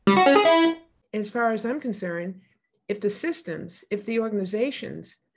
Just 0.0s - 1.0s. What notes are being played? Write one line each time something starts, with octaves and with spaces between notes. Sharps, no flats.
G3
F#4
C#4
G#4
E4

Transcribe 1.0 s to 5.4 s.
as far as I'm concerned, if the systems, if the organizations